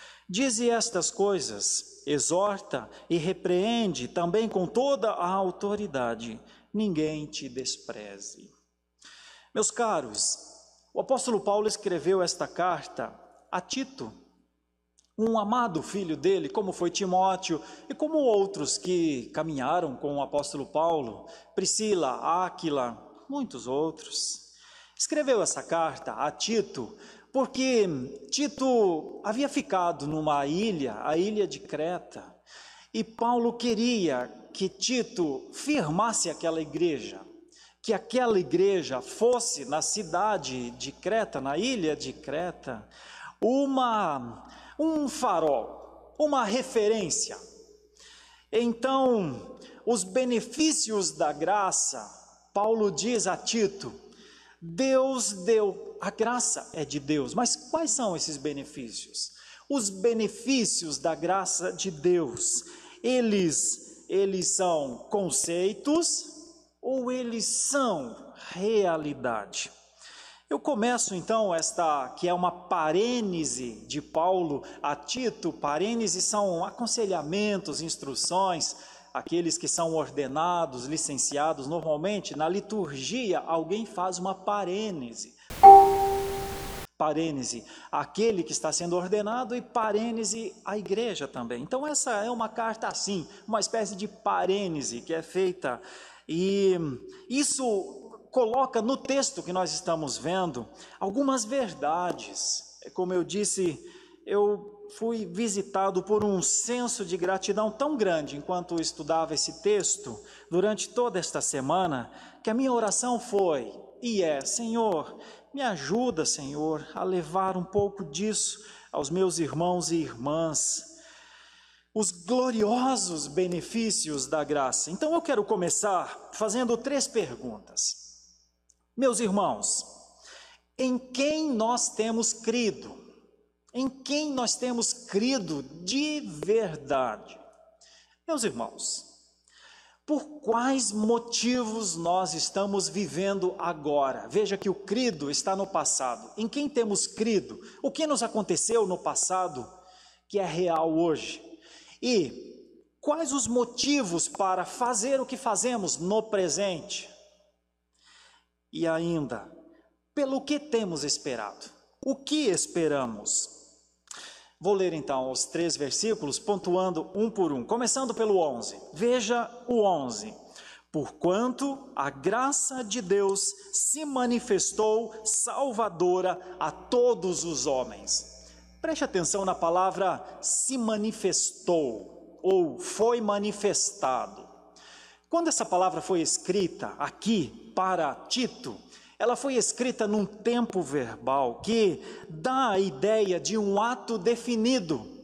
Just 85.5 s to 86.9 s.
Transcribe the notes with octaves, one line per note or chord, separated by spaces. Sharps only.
E4 G4 A#4 G5